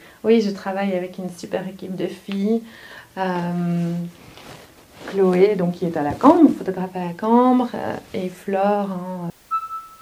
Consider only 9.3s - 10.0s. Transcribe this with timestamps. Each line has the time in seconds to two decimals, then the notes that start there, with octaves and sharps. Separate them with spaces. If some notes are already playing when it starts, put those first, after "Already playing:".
9.50 E6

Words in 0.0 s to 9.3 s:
Oui, je travaille avec une super équipe de filles. Euh, Chloé, donc, qui est à la cambre, photographe à la cambre, euh, et Flore, hein,